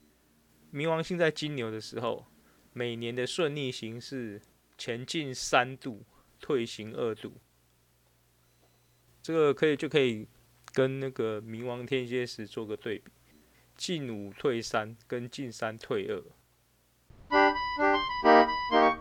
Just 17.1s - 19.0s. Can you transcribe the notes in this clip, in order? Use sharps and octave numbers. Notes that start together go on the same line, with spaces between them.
D4 G4 B5
B5
D4 G4
C6
B5
A#3 D#4 G4 B5
B5
A#3 D#4 G4 C6
C#6